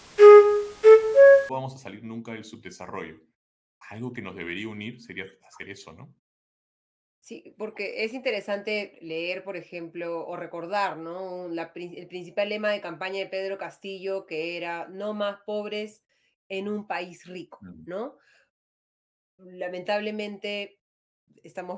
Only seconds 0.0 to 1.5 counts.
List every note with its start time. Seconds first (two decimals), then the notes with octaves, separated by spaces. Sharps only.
0.19 G#4
0.84 A4
1.15 C#5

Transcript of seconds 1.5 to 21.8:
vamos a salir nunca del subdesarrollo. Algo que nos debería unir sería hacer eso, ¿no? Sí, porque es interesante leer, por ejemplo, o recordar, ¿no? el principal lema de campaña de Pedro Castillo, que era no más pobres en un país rico. ¿no? Lamentablemente estamos